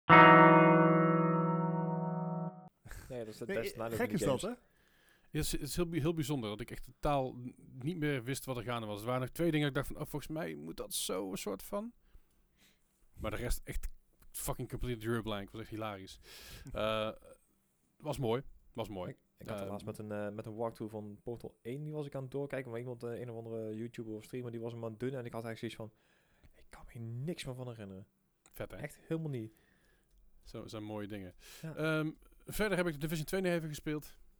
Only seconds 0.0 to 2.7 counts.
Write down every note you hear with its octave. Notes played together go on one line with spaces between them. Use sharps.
E3 F#3 D#4